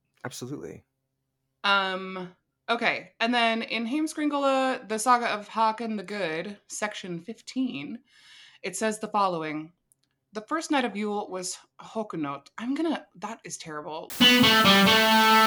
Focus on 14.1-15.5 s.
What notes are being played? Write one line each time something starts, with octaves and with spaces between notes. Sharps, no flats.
B3
A3
G3
A3